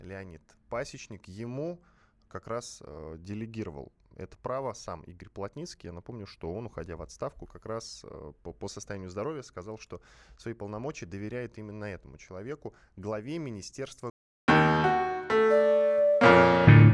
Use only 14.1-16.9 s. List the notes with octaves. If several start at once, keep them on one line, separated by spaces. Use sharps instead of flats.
D#2 D#3
F#4
A3
D5
F2 A#2 A#3 C#5
A2 D3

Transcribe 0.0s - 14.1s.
Леонид Пасечник. Ему как раз э, делегировал это право сам Игорь Плотницкий. Я напомню, что он, уходя в отставку, как раз э, по, по состоянию здоровья сказал, что свои полномочия доверяет именно этому человеку, главе Министерства